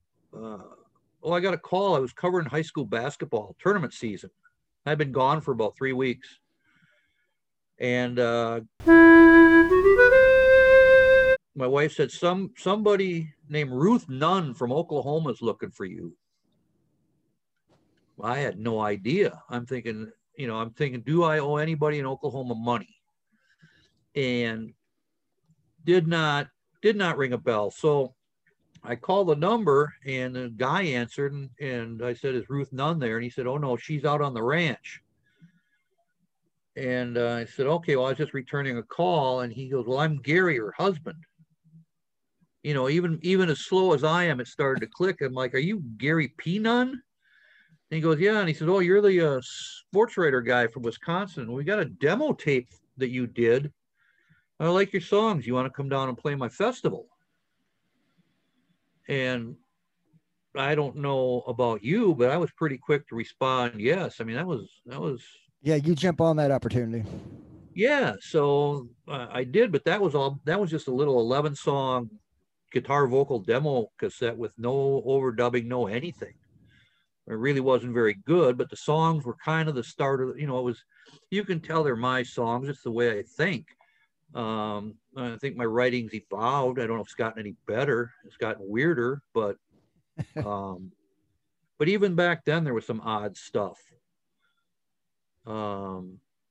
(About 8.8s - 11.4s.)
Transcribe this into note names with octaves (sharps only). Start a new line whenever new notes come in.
E4
F#4
G4
B4
C5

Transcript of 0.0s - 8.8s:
Uh, oh, I got a call. I was covering high school basketball tournament season. I'd been gone for about three weeks, and uh,